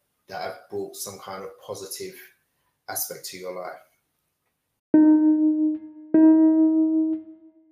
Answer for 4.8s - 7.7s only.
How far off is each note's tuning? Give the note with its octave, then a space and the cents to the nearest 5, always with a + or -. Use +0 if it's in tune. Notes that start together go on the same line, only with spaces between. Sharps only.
D#4 -15
D#4 +35